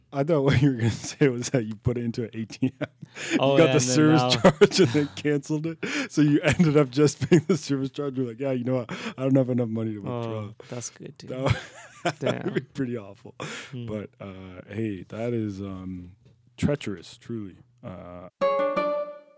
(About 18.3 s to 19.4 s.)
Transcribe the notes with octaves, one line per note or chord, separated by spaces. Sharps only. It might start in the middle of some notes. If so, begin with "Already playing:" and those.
G#4 C#5
D4
D4 D5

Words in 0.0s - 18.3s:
I thought what you were gonna say was that you put it into an ATM. Oh, you got yeah, the service now- charge and then canceled it, so you ended up just paying the service charge. You're like, yeah, you know what? I don't have enough money to withdraw. Oh, that's good, dude. That would, that would be pretty awful. Hmm. But uh, hey, that is um, treacherous, truly. Uh,